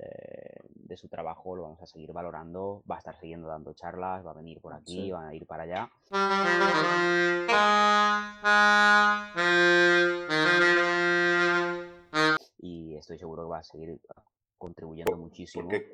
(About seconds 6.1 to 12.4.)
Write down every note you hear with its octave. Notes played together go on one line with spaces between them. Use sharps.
G3
G3
F3
G3
F3
D#3
F3
A#3
G#3
G#3
F3
D#3
F3
F3
F3
D#3